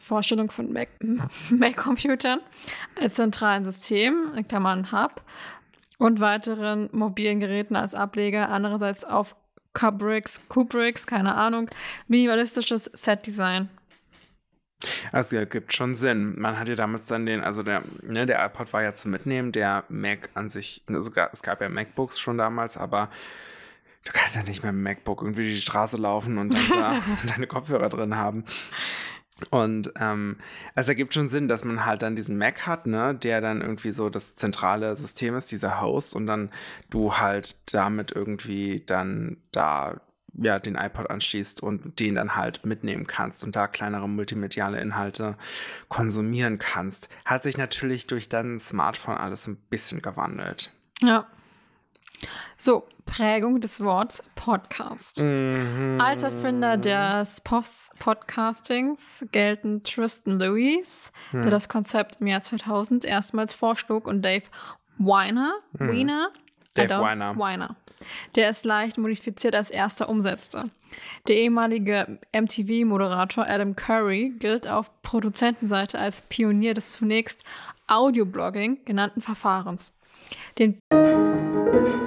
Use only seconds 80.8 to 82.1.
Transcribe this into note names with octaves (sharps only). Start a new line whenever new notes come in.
D#3 D#4 D#5
G#3 D#4
D#3
G#3 D#4
A#4
A#2 B3 B4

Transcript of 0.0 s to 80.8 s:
Vorstellung von Mac- Mac-Computern als zentralen System, in Klammern Hub, und weiteren mobilen Geräten als Ableger, andererseits auf Kubricks, Kubricks, keine Ahnung, minimalistisches Set-Design. Also ja, gibt schon Sinn. Man hat ja damals dann den, also der, ne, der iPod war ja zum Mitnehmen, der Mac an sich, also ga- es gab ja MacBooks schon damals, aber du kannst ja nicht mehr mit MacBook irgendwie die Straße laufen und dann da deine Kopfhörer drin haben. Und ähm, also ergibt schon Sinn, dass man halt dann diesen Mac hat, ne, der dann irgendwie so das zentrale System ist, dieser Host, und dann du halt damit irgendwie dann da ja den iPod anschließt und den dann halt mitnehmen kannst und da kleinere multimediale Inhalte konsumieren kannst. Hat sich natürlich durch dein Smartphone alles ein bisschen gewandelt. Ja. So, Prägung des Wortes Podcast. Als Erfinder des Post Podcastings gelten Tristan Lewis, der das Konzept im Jahr 2000 erstmals vorschlug, und Dave Weiner, Weiner, I Dave Weiner. Weiner, der es leicht modifiziert als erster umsetzte. Der ehemalige MTV-Moderator Adam Curry gilt auf Produzentenseite als Pionier des zunächst Audioblogging genannten Verfahrens. Den